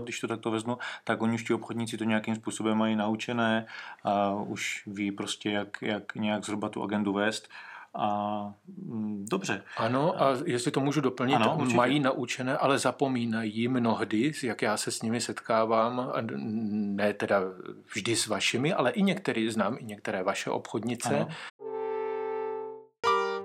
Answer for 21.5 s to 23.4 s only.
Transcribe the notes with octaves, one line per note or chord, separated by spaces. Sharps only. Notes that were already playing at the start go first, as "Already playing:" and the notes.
C3 G4 A4
G3 G4 A#4 B5 D6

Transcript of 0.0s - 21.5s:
když to takto vezmu, tak oni už ti obchodníci to nějakým způsobem mají naučené a už ví prostě, jak, jak nějak zhruba tu agendu vést. A mm, dobře. Ano, a jestli to můžu doplnit, ano, mají naučené, ale zapomínají mnohdy, jak já se s nimi setkávám, ne teda vždy s vašimi, ale i některý znám, i některé vaše obchodnice,